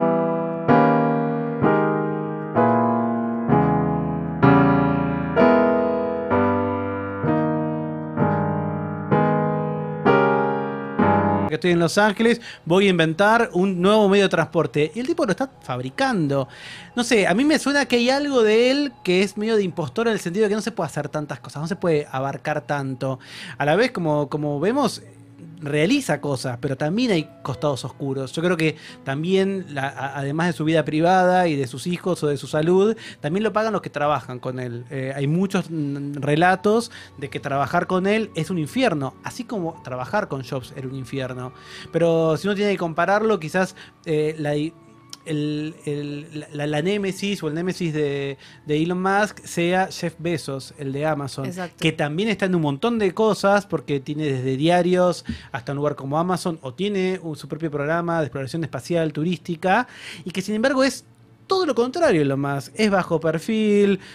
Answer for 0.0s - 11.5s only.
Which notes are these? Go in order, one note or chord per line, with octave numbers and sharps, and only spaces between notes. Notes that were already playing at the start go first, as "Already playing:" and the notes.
Already playing: E3 G3 B3 E4
D#3 A#3 C#4 G4 B4
D#3 G#3 D#4 G4 A#4
A#2 A#3 E4 G#4 B4
E2 C#3 E3 G#3
E2 C#3 G3 C#4
G#3 B3 E4 A#4
G2 G3 B3
D#3 A#3 D#4
G2 D#3 G#3
D#3 G#3 B3
C#3 G#3 C#4 G4 A#4
G2 E3 G#3